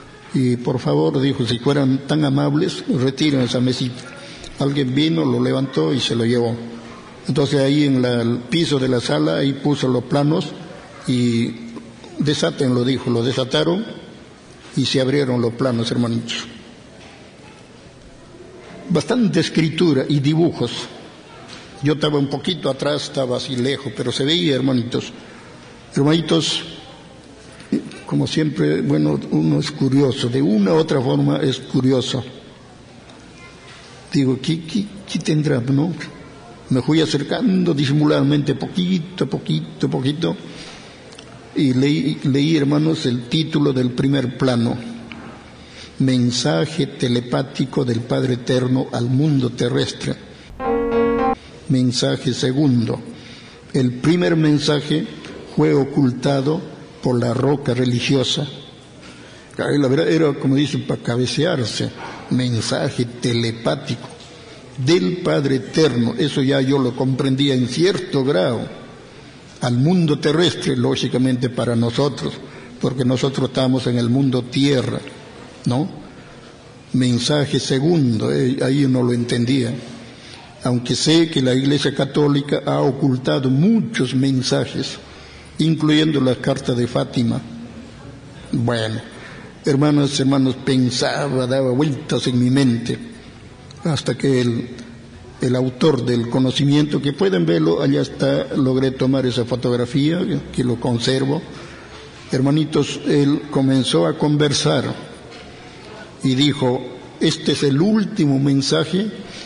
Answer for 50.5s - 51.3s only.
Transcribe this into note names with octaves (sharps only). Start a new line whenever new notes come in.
C4
A#3 C#4
A#3 C#4
C4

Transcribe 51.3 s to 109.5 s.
Mensaje segundo. El primer mensaje fue ocultado por la roca religiosa la verdad era, como dicen, para cabecearse, mensaje telepático del Padre Eterno. Eso ya yo lo comprendía en cierto grado. Al mundo terrestre, lógicamente para nosotros, porque nosotros estamos en el mundo tierra, ¿no? Mensaje segundo, eh, ahí uno lo entendía. Aunque sé que la Iglesia Católica ha ocultado muchos mensajes, incluyendo la carta de Fátima. Bueno, hermanos, hermanos, pensaba, daba vueltas en mi mente, hasta que el, el autor del conocimiento, que pueden verlo, allá está, logré tomar esa fotografía, que lo conservo. Hermanitos, él comenzó a conversar y dijo, este es el último mensaje